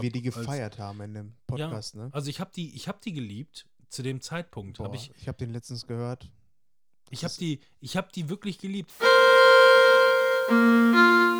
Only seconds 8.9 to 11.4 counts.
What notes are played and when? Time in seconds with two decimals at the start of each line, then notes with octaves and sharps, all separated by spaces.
9.01 A#4 C5
10.48 A#3
10.95 F4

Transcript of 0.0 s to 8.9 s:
wir die als- gefeiert haben in dem Podcast, ja, ne? Also ich habe die, ich habe die geliebt zu dem Zeitpunkt. Boah, Hab ich ich habe den letztens gehört. Ich habe die, ich habe die wirklich geliebt.